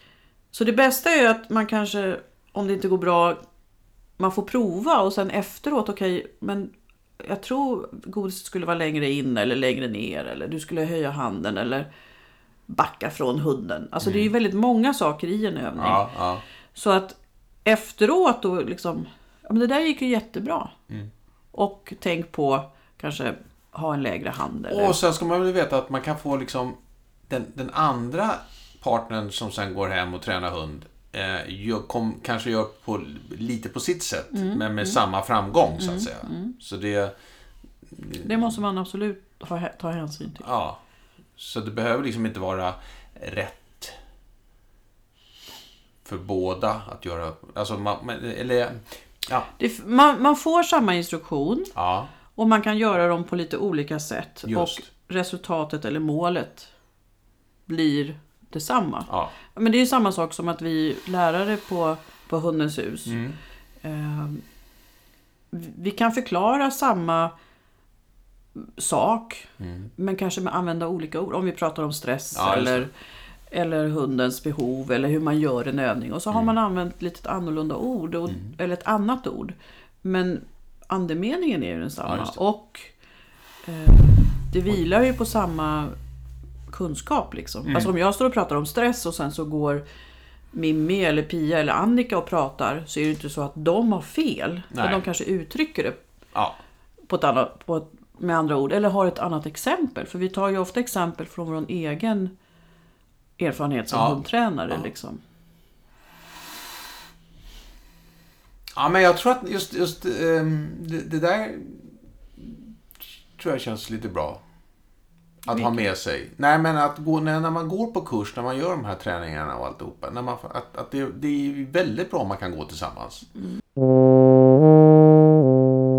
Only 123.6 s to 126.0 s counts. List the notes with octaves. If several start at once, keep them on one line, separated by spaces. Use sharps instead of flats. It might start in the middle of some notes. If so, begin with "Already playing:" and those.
C3
D#3
C3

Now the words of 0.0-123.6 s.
så det bästa är ju att man kanske, om det inte går bra, man får prova och sen efteråt, okej, men jag tror godiset skulle vara längre in eller längre ner eller du skulle höja handen eller backa från hunden. Alltså det är ju väldigt många saker i en övning. ja, ja, Så att efteråt då liksom, ja men det där gick ju jättebra. Mm. Och tänk på kanske ha en lägre hand eller... Och sen ska man väl veta att man kan få liksom den, den andra partnern som sen går hem och tränar hund eh, gör, kom, kanske gör på, lite på sitt sätt, men med samma framgång så att säga. Så det, Det måste man absolut ha, ta hänsyn till. ja. Så det behöver liksom inte vara rätt för båda att göra, alltså man, eller, ja, Det, man, man får samma instruktion ja, och man kan göra dem på lite olika sätt. Just. Och resultatet eller målet blir detsamma. ja, Men det är ju samma sak som att vi lärare på, på Hundens hus. mm, Eh, vi kan förklara samma sak. mm, Men kanske med använda olika ord. Om vi pratar om stress Ja, eller, eller hundens behov eller hur man gör en övning. Och så har Mm. man använt lite annorlunda ord. Och, Eller ett annat ord. Men andemeningen är ju Ja, densamma. det. och eh, det vilar ju på samma kunskap. Liksom. Mm. Alltså om jag står och pratar om stress och sen så går Mimmi eller Pia eller Annika och pratar så är det inte så att de har fel. Men de kanske uttrycker det ja, på ett annat, på ett, med andra ord, eller har ett annat exempel. För vi tar ju ofta exempel från vår egen erfarenhet som Ja. hundtränare. Ja. Liksom. Ja, men jag tror att just, just ehm, det, det där tror jag känns lite bra. Att ha med sig. Nej, men att gå, när, när man går på kurs, när man gör de här träningarna och alltihopa. När man, att, att det, det är väldigt bra om man kan gå tillsammans.